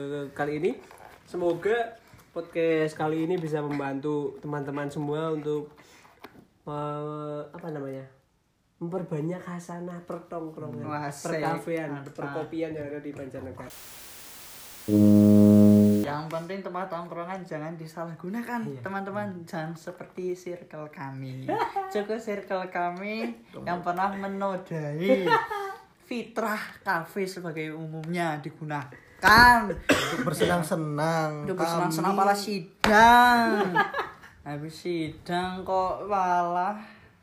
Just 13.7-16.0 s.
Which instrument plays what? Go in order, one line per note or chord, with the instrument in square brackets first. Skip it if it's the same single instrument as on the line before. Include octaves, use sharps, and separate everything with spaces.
[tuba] G#2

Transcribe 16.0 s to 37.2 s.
yang penting tempat tongkrongan jangan disalahgunakan. Teman-teman jangan seperti circle kami. Cukup circle kami yang pernah menodai fitrah kafe sebagai umumnya digunakan. Untuk bersenang-senang. untuk bersenang-senang para sidang. Habis sidang kok malah